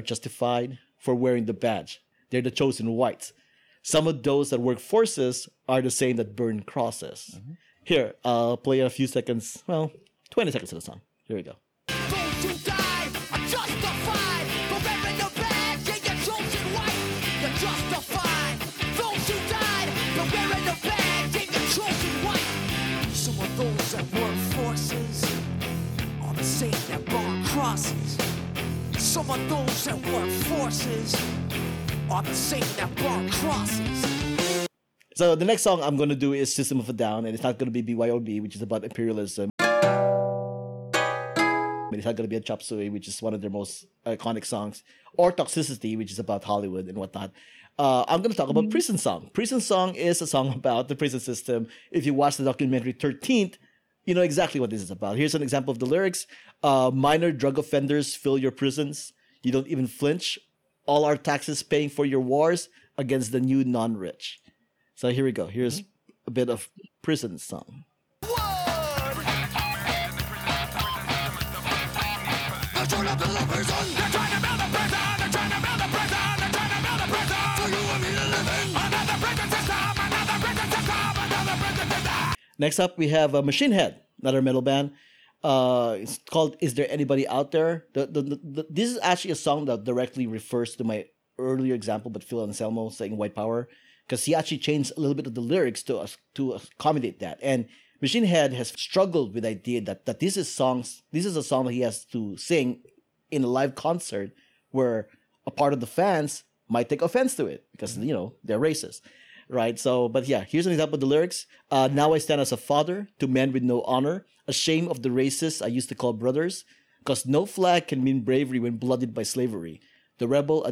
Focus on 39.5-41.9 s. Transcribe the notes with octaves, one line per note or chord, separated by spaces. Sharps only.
F4 D5 G#5
B2 G3
G4 B4 C#5 D#5 G#5
E4 G#4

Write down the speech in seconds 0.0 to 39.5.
justified for wearing the badge. They're the chosen whites. Some of those that work forces are the same that burn crosses. Here, I'll play a few seconds. Well, twenty seconds of the song. Here we go. Some of those that work forces are the same that burn crosses. So the next song I'm gonna do is System of a Down, and it's not gonna be BYOB, which is about imperialism,